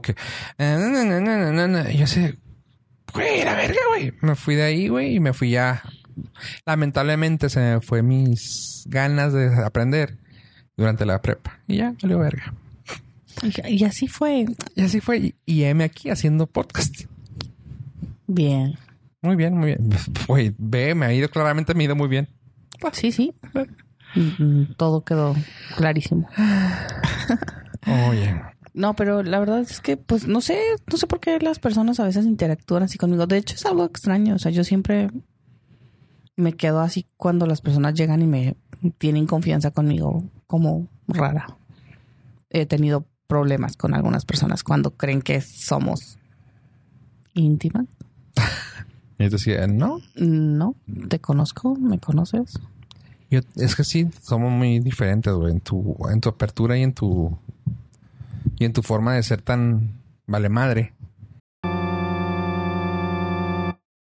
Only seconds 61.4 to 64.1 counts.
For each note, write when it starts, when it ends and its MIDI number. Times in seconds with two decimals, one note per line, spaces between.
61.64 63.71 42
61.64 63.71 53
61.64 63.71 81
61.64 63.71 86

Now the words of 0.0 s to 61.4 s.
que, eh, y yo sé, güey, la verga, güey. Me fui de ahí, güey, y me fui ya. Lamentablemente se me fue mis ganas de aprender durante la prepa. Y ya, salió verga. Y, así fue. Y así fue. Y, M aquí haciendo podcast. Bien. Muy bien, muy bien. Güey, ve, me ha ido claramente, me ha ido muy bien. Sí, sí. Mm, todo quedó clarísimo. Oye. No, pero la verdad es que, pues, no sé, no sé por qué las personas a veces interactúan así conmigo. De hecho, es algo extraño. O sea, yo siempre me quedo así cuando las personas llegan y me tienen confianza conmigo, como rara. He tenido problemas con algunas personas cuando creen que somos íntimas. y decía, no. No, te conozco, me conoces. es que sí, somos muy diferentes, güey, en tu, en tu apertura y en tu y en tu forma de ser tan vale madre.